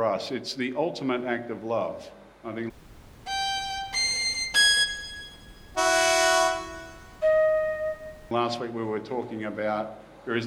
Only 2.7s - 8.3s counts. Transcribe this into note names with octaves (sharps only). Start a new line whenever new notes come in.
G5
C7
G#6
E4 F#4
D#5